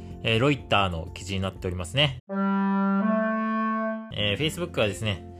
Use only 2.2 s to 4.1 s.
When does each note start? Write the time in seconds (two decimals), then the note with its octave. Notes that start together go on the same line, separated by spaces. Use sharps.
2.29 G3
3.02 A3